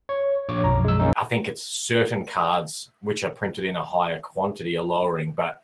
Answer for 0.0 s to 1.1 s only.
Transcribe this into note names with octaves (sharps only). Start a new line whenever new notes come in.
C#5
A#1 C#5 D6
B1 F#2 F3 A#5
G#3 E6
A#3 C#4 D#4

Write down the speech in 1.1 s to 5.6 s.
I think it's certain cards which are printed in a higher quantity are lowering, but